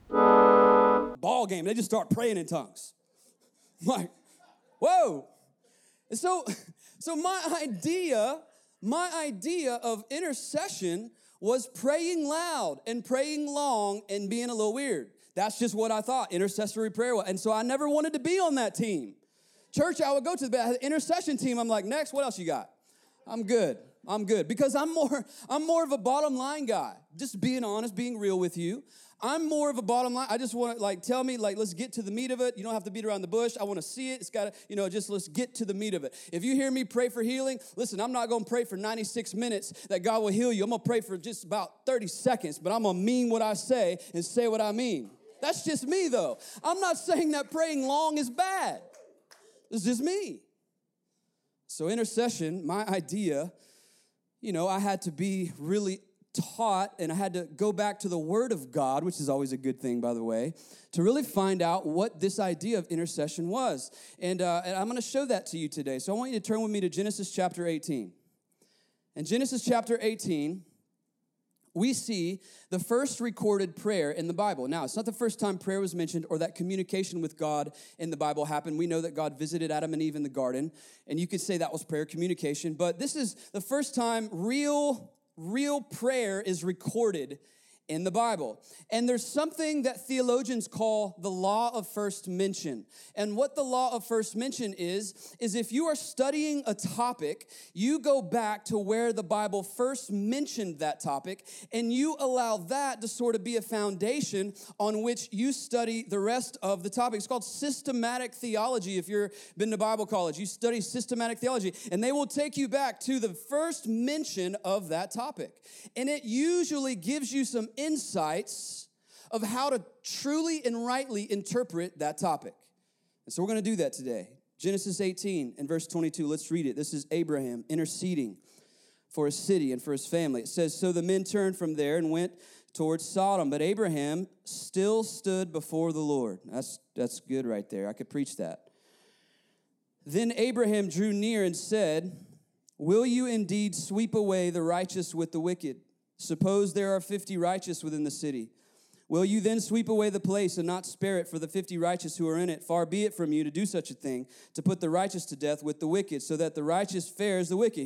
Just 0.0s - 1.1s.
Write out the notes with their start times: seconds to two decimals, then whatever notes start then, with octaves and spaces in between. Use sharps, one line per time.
0.12 G#3 B3 D4 G#4 A4 B4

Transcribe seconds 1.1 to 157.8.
ball game. They just start praying in tongues. like, whoa. And so, so my idea, my idea of intercession was praying loud and praying long and being a little weird. That's just what I thought intercessory prayer was. And so I never wanted to be on that team. Church, I would go to the intercession team. I'm like, next, what else you got? I'm good. I'm good because I'm more I'm more of a bottom line guy. Just being honest, being real with you. I'm more of a bottom line. I just want to like tell me like let's get to the meat of it. You don't have to beat around the bush. I want to see it. It's got to, you know, just let's get to the meat of it. If you hear me pray for healing, listen, I'm not going to pray for 96 minutes that God will heal you. I'm going to pray for just about 30 seconds, but I'm going to mean what I say and say what I mean. That's just me though. I'm not saying that praying long is bad. This is me. So intercession, my idea you know, I had to be really taught and I had to go back to the Word of God, which is always a good thing, by the way, to really find out what this idea of intercession was. And, uh, and I'm going to show that to you today. So I want you to turn with me to Genesis chapter 18. In Genesis chapter 18, we see the first recorded prayer in the Bible. Now, it's not the first time prayer was mentioned or that communication with God in the Bible happened. We know that God visited Adam and Eve in the garden, and you could say that was prayer communication, but this is the first time real, real prayer is recorded in the Bible. And there's something that theologians call the law of first mention. And what the law of first mention is, is if you are studying a topic, you go back to where the Bible first mentioned that topic, and you allow that to sort of be a foundation on which you study the rest of the topic. It's called systematic theology. If you've been to Bible college, you study systematic theology, and they will take you back to the first mention of that topic. And it usually gives you some insights of how to truly and rightly interpret that topic. And so we're going to do that today. Genesis 18 and verse 22. Let's read it. This is Abraham interceding for his city and for his family. It says, So the men turned from there and went towards Sodom, but Abraham still stood before the Lord. That's, that's good right there. I could preach that. Then Abraham drew near and said, Will you indeed sweep away the righteous with the wicked? Suppose there are 50 righteous within the city. Will you then sweep away the place and not spare it for the 50 righteous who are in it? Far be it from you to do such a thing, to put the righteous to death with the wicked, so that the righteous fares the wicked.